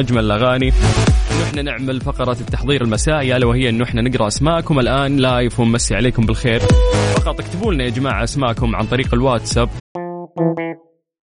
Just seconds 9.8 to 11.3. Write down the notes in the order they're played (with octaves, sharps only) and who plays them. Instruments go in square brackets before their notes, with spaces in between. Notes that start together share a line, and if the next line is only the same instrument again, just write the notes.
[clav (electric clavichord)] F3
[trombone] E3 [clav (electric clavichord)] F3
[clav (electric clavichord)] E3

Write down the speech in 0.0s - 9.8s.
أجمل الأغاني. إحنا نعمل فقرة التحضير المسائي الا وهي إنه إحنا نقرأ أسماءكم الآن live ونمسي عليكم بالخير. فقط اكتبوا لنا يا جماعة أسماءكم عن طريق الواتساب،